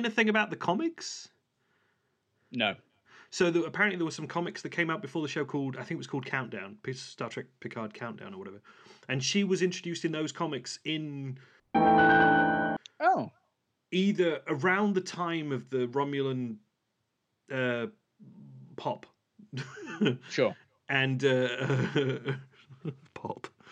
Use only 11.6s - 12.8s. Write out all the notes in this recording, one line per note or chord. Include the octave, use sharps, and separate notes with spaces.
E3 A3 D#4 G5
G5
F#6
G6
F#6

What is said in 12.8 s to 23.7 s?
Oh. either around the time of the Romulan uh, pop Sure. and uh, pop.